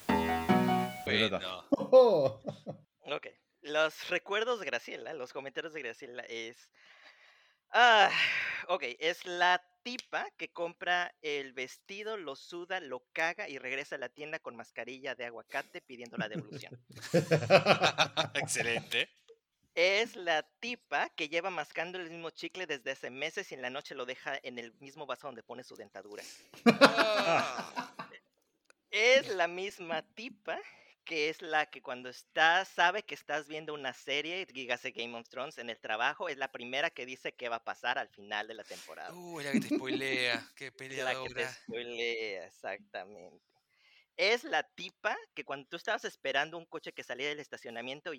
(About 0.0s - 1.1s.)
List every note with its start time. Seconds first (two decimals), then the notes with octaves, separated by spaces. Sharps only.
0.09 E2 A5
0.29 F#5
0.49 B2 F#3 F#5
0.68 F#5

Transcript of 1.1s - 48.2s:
pelota. oh. Ok. Los recuerdos de Graciela, los comentarios de Graciela es. Ah, ok, es la tipa que compra el vestido, lo suda, lo caga y regresa a la tienda con mascarilla de aguacate pidiendo la devolución. Excelente. Es la tipa que lleva mascando el mismo chicle desde hace meses y en la noche lo deja en el mismo vaso donde pone su dentadura. Ah, Es la misma tipa que es la que cuando está, sabe que estás viendo una serie, dígase Game of Thrones, en el trabajo, es la primera que dice qué va a pasar al final de la temporada. Uh, la que te spoilea. Qué la que te peleadora. spoilea, exactamente. Es la tipa que cuando tú estabas esperando un coche que salía del estacionamiento y